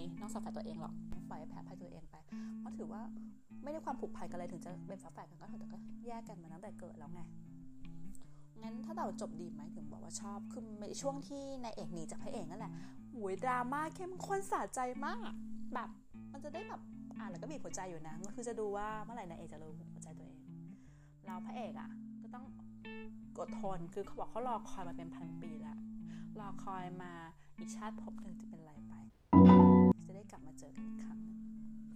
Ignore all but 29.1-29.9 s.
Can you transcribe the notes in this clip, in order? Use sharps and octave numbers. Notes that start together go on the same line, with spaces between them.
F#2 F#3 B3 B5
B5
A5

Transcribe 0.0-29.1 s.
น้องสาวแฝดตัวเองหรอกปล่อยแผลภัยตัวเองไปเพราะถือว่าไม่ได้ความผูกพันกันเลยถึงจะเป็นฝาแฝดกันก็เถอะแต่ก็แยกกันมาตั้งแต่เกิดแล้วไงงั้นถ้าเราจบดีไหมถึงบอกว่าชอบคือในช่วงที่นายเอกหนีจากพระเอกนั่นแหละหุยดราม่าเข้มข้นสะใจมากแบบมันจะได้แบบอ่านแล้วก็บีบหัวใจอยู่นะก็คือจะดูว่าเมื่อไหร่นายเอกจะรู้หัวใจตัวเองเราพระเอกอะก็ต้องกดทนคือเขาบอกเขารอคอยมาเป็นพันปีแล้วรอคอยมาอีกชาติภพหนึ่งจะเป็นไรไป